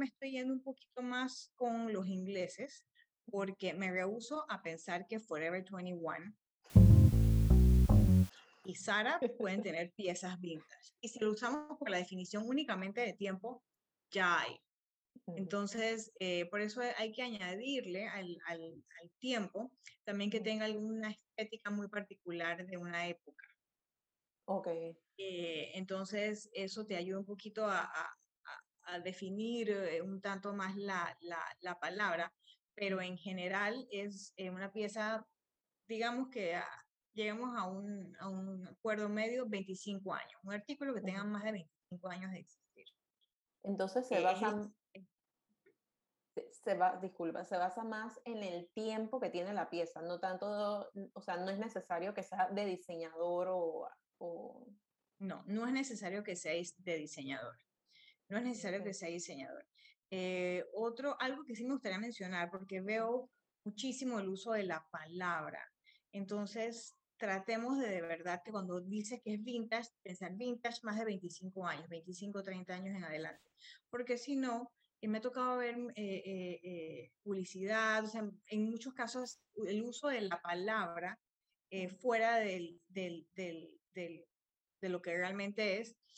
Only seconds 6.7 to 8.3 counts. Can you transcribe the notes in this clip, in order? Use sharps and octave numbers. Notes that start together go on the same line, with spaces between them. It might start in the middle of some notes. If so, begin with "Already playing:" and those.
A#1 G#2 F#3
F2 G#2 C3
A1
B1
F#1 G#2
F#2